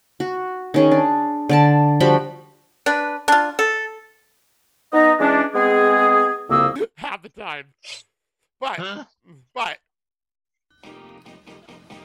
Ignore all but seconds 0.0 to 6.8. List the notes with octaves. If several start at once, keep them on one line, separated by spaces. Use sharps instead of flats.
F#4
D#3 C#4 G#4
D4
D3 D5 A5
F3 G3 F#4 B5
D4 B4
D4 F4
A4
B3 D#4 D#5
E3 G#3 C#4 D4
G#3 B3 C4 G#4
C2 F2 C#3 A#3 D#6 E6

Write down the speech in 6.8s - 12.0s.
half the time. But, but, Believe